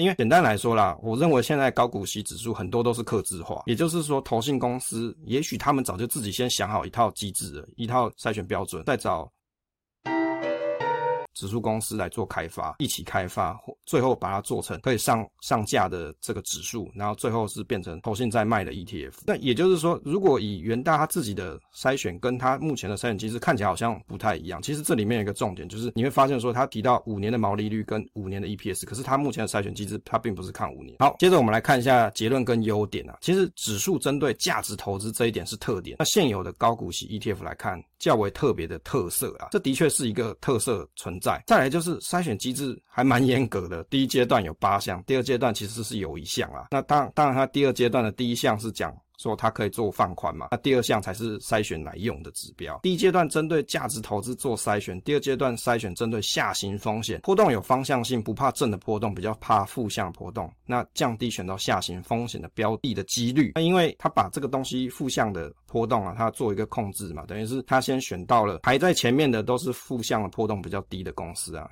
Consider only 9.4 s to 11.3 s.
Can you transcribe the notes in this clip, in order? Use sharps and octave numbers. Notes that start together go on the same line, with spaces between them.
E4 G4 F5 A#5
C#4 B4 C5 D5
D5
D3 A#4 B4 A#5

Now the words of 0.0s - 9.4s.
因为简单来说啦，我认为现在高股息指数很多都是客制化，也就是说，投信公司也许他们早就自己先想好一套机制了，一套筛选标准，再找。